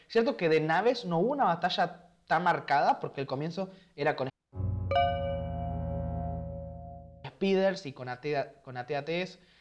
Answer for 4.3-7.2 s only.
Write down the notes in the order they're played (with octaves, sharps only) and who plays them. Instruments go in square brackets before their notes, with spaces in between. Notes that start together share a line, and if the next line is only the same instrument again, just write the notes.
[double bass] A#1 F#2
[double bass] A#1 E2 [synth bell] C#5 F5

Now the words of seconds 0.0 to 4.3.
Cierto que de naves no hubo una batalla tan marcada, porque el comienzo era con